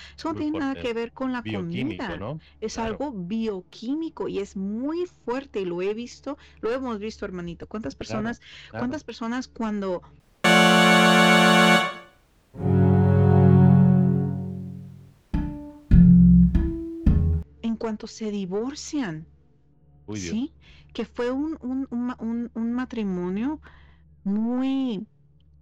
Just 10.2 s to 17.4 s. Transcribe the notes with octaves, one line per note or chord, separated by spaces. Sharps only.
F3 A3 C#5 D5 F#5
G2 C#3 F#3
D4
C2 F3
E4
E2 D#3